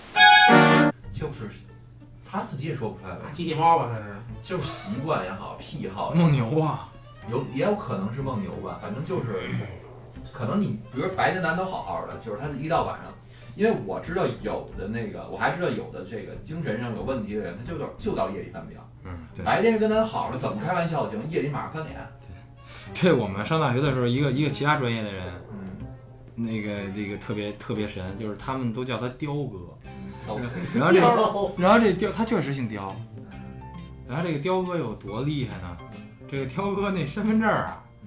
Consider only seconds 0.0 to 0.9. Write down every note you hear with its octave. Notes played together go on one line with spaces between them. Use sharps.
F#5 G#5
D#3 F#3 A#3 D4